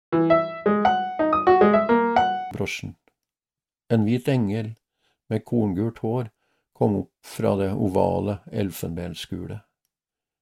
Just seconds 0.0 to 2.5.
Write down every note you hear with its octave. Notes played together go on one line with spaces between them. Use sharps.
E3
E5
G#3
F#5
D#4
D#6
F#4
G#3
E5
A#3
F#5